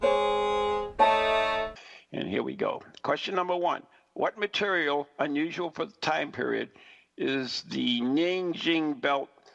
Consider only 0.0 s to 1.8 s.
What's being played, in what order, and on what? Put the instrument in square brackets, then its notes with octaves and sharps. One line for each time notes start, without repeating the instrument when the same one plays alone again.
[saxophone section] G#3 C4 G#4 [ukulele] C5 C#5
[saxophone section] A3 D#4 [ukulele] C#5 A5